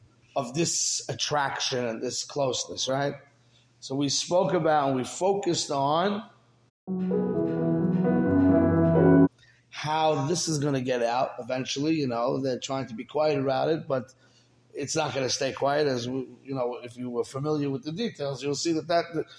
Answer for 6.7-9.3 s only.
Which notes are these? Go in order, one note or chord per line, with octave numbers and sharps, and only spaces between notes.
F#3
B3 G#4 B4
E3
B3 E4
F#3
B3 E4
F#2
E3 B3 E4
E3
G#3 C#4 F#4 B4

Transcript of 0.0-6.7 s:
of this attraction and this closeness, right? So we spoke about and we focused on